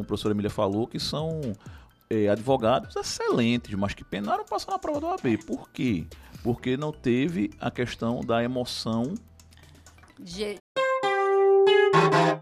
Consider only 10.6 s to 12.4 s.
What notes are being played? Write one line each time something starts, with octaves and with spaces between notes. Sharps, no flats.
C5
G4
G#4
D#3 F#3 A3
D#3 E3 D#4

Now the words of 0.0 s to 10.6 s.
a professora Emília falou, que são é, advogados excelentes, mas que penaram passar na prova do OAB. Por quê? Porque não teve a questão da emoção Ge-